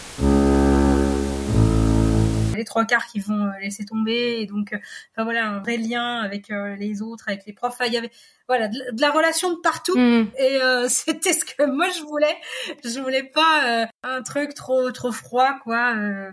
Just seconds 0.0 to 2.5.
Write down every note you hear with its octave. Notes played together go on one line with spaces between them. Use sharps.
C#2
A1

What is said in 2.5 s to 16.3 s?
les trois quarts qui vont laisser tomber. Et donc, enfin voilà, un vrai lien avec les autres, avec les profs. Enfin, il y avait voilà de, de la relation de partout. Mhm. Et c'était ce que moi je voulais. Je voulais pas un truc trop trop froid quoi.